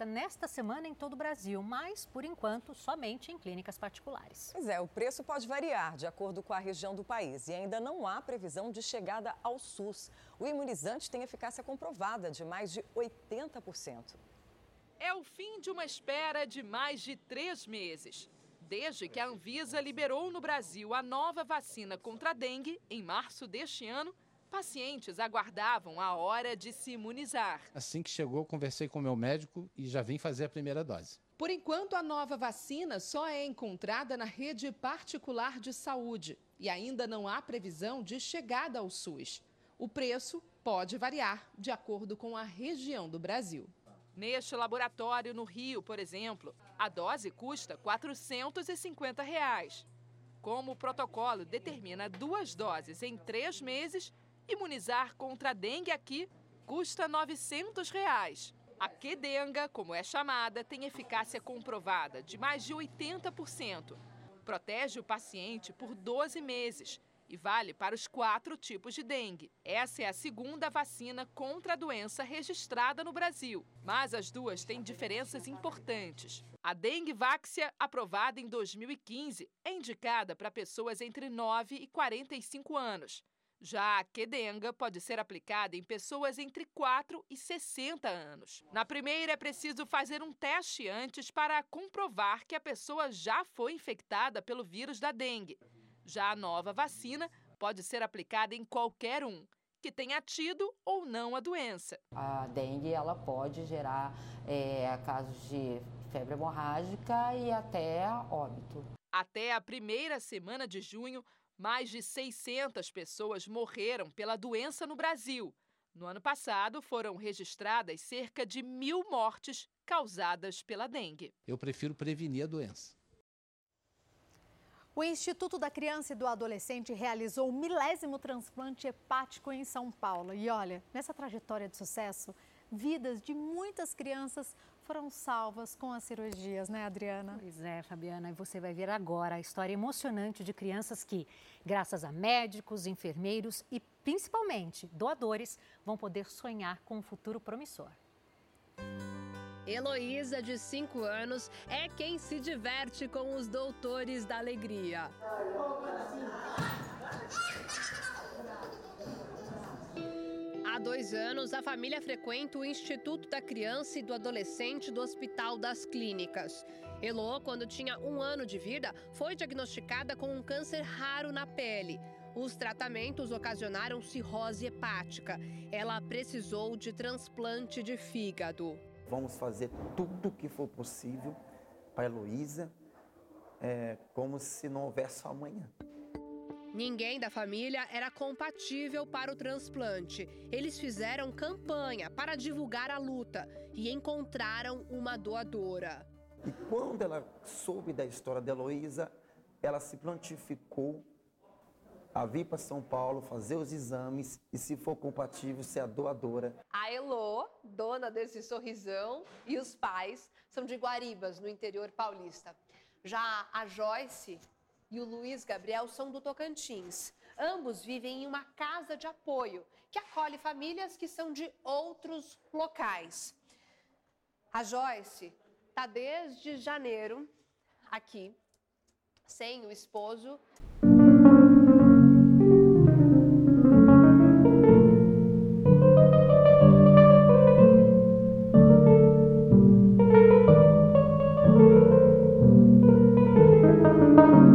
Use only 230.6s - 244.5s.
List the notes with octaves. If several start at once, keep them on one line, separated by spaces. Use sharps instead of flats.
C2 A#2 F#3 A#3 D4
D4
C#4
C#4
C4
C4
F2 C#3 F#3 A#3 C#4
G4
F#4
E2 C3 D#3 F4
D#4
D4
C4
C#4
B3
C4
F2 C#3 F#3 A3 C#4
C#4
D#4
E4
A#4
A4
C2 A#2 F3 A3 A#4
F#2 D3 F#3 B4
C5
D#5
D#5
D5
D5
F2 D3 G3 C#5
D5
D5
D5
C#5
B4
C5
B4
A#2 F#3 A3 C5
D2 D3 F#3 A3 D5
A#4
A4
C2 A#2 G3
A#4
A4
A#4
B4
F#2 D#3 G#3 D5
C#5
C#5
D5
F#2 D#3 F#3 A3 C#5
A#4
A4
A#4
B4
C5
E2 B2 G3 A#3
B4
A#4
B4
A#4
F#2 D#3 G#3 A4
A4
G#4
D#4
E4
D#4
D4
D#4
D3 G3 A#3 C#4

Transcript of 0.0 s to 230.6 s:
nesta semana em todo o Brasil, mas, por enquanto, somente em clínicas particulares. Pois é, o preço pode variar de acordo com a região do país e ainda não há previsão de chegada ao SUS. O imunizante tem eficácia comprovada de mais de 80%. É o fim de uma espera de mais de três meses desde que a Anvisa liberou no Brasil a nova vacina contra a dengue em março deste ano, pacientes aguardavam a hora de se imunizar. Assim que chegou, conversei com o meu médico e já vim fazer a primeira dose. Por enquanto, a nova vacina só é encontrada na rede particular de saúde e ainda não há previsão de chegada ao SUS. O preço pode variar de acordo com a região do Brasil. Neste laboratório no Rio, por exemplo, a dose custa 450 reais. Como o protocolo determina duas doses em três meses, imunizar contra a dengue aqui custa 900 reais. A Quedenga, como é chamada, tem eficácia comprovada de mais de 80%. Protege o paciente por 12 meses e vale para os quatro tipos de dengue. Essa é a segunda vacina contra a doença registrada no Brasil, mas as duas têm diferenças importantes. A dengue váxia, aprovada em 2015, é indicada para pessoas entre 9 e 45 anos. Já a quedenga pode ser aplicada em pessoas entre 4 e 60 anos. Na primeira, é preciso fazer um teste antes para comprovar que a pessoa já foi infectada pelo vírus da dengue. Já a nova vacina pode ser aplicada em qualquer um que tenha tido ou não a doença. A dengue ela pode gerar é, casos de febre hemorrágica e até óbito. Até a primeira semana de junho, mais de 600 pessoas morreram pela doença no Brasil. No ano passado, foram registradas cerca de mil mortes causadas pela dengue. Eu prefiro prevenir a doença. O Instituto da Criança e do Adolescente realizou o milésimo transplante hepático em São Paulo. E olha, nessa trajetória de sucesso, vidas de muitas crianças foram salvas com as cirurgias, né, Adriana? Pois é, Fabiana, e você vai ver agora a história emocionante de crianças que, graças a médicos, enfermeiros e principalmente doadores, vão poder sonhar com um futuro promissor. Heloísa, de 5 anos, é quem se diverte com os doutores da alegria. Há dois anos, a família frequenta o Instituto da Criança e do Adolescente do Hospital das Clínicas. Elô, quando tinha um ano de vida, foi diagnosticada com um câncer raro na pele. Os tratamentos ocasionaram cirrose hepática. Ela precisou de transplante de fígado. Vamos fazer tudo o que for possível para a Heloísa, é, como se não houvesse amanhã. Ninguém da família era compatível para o transplante. Eles fizeram campanha para divulgar a luta e encontraram uma doadora. E quando ela soube da história da Heloísa, ela se prontificou a vir para São Paulo, fazer os exames e, se for compatível, ser a doadora. A Elo, dona desse sorrisão, e os pais são de Guaribas, no interior paulista. Já a Joyce e o Luiz Gabriel são do Tocantins. Ambos vivem em uma casa de apoio que acolhe famílias que são de outros locais. A Joyce está desde janeiro aqui, sem o esposo